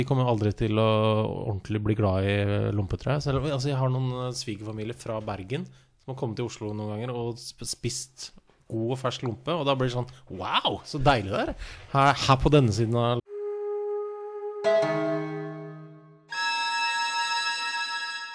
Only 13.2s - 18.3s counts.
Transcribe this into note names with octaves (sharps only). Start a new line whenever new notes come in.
G#4
G#3 E5
D#3
A#5 E6 G#6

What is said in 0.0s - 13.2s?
de kommer aldri til å ordentlig bli glad i lompe, jeg. Selv, altså, jeg har noen eh, svigerfamilier fra Bergen som har kommet til Oslo noen ganger og spist god og fersk lompe, og da blir det sånn Wow, så deilig det er! Her, her på denne siden av